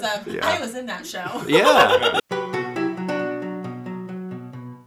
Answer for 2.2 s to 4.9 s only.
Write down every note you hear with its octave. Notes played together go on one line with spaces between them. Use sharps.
F#3 G4 B4
B2 F#4 A4
F#3 E4 G4
F#3
D4 F#4
B2
F#3
B2
F#3
F#3
B2
B2